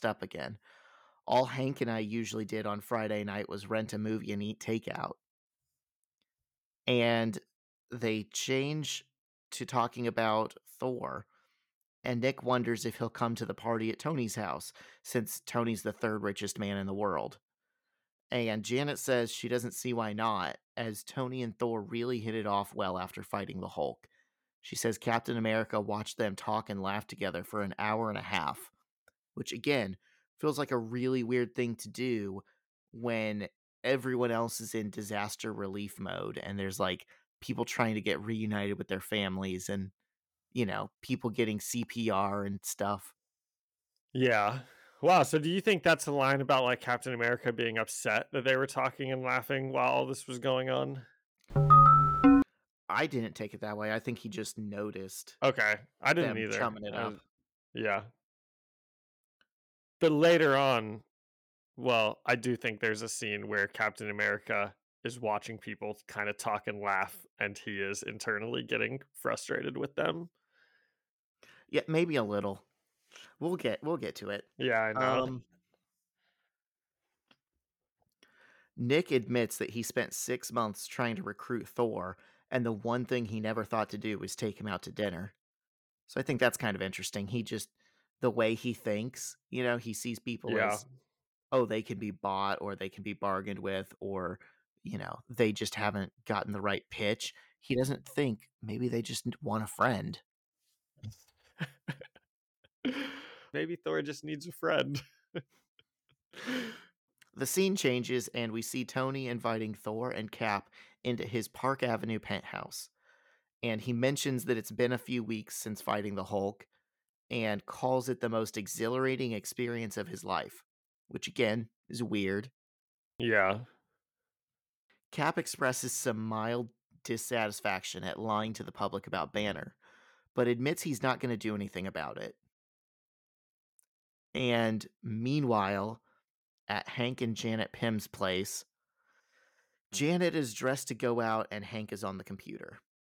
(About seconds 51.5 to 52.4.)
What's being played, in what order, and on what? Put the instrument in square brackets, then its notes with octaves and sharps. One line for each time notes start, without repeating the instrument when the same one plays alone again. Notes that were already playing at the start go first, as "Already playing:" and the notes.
[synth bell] D3
[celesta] D#6
E6
[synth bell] C#4